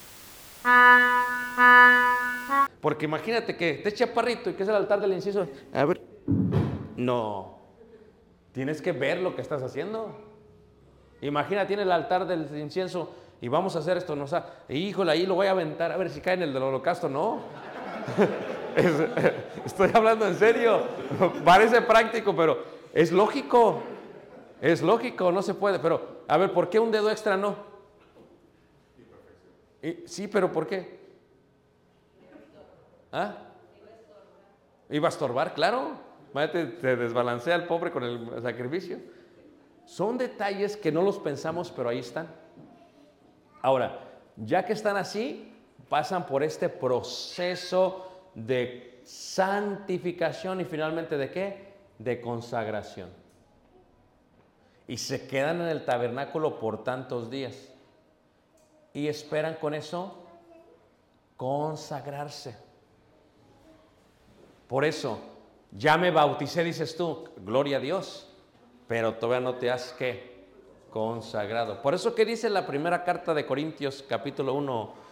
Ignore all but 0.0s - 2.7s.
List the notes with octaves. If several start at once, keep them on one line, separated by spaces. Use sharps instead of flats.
B3
B3
C#4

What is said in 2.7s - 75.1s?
Porque imagínate que estés chaparrito y que es el altar del incienso. A ver. No. Tienes que ver lo que estás haciendo. Imagina, tiene el altar del incienso y vamos a hacer esto, no híjole, ahí lo voy a aventar, a ver si cae en el del holocausto, no. Es- estoy hablando en serio, parece práctico, pero es lógico, es lógico, no se puede, pero a ver, ¿por qué un dedo extra no? Sí, pero ¿por qué? ¿Ah? Iba a estorbar, claro. Imagínate, te desbalancea el pobre con el sacrificio. Son detalles que no los pensamos, pero ahí están. Ahora, ya que están así, pasan por este proceso de santificación y finalmente de qué? De consagración. Y se quedan en el tabernáculo por tantos días. Y esperan con eso consagrarse. Por eso, ya me bauticé, dices tú, gloria a Dios, pero todavía no te has que consagrado. Por eso que dice la primera carta de Corintios capítulo 1,